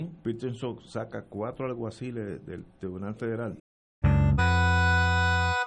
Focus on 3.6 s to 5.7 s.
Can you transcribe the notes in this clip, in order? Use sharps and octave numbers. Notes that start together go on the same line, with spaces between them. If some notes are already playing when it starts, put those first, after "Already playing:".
C#2 F#2 D4
F2 B4 F#5 D#6